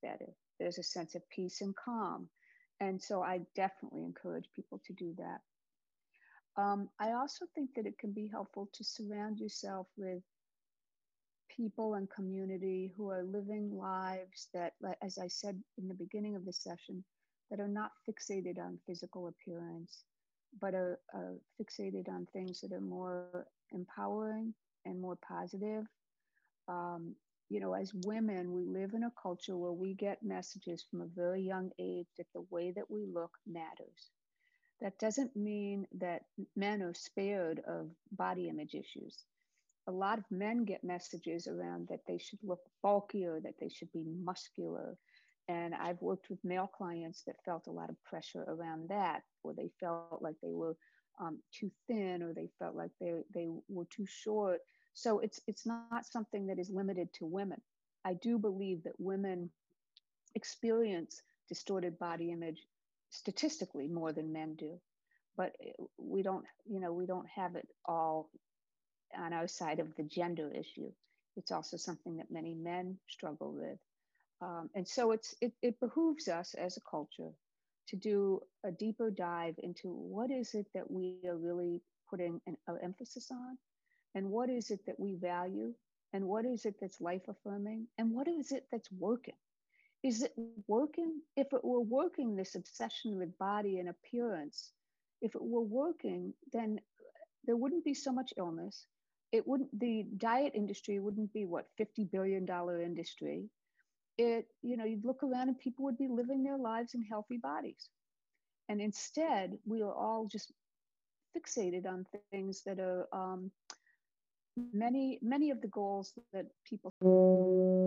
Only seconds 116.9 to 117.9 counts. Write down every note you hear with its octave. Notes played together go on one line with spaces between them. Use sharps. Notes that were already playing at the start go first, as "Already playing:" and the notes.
F#3
F#3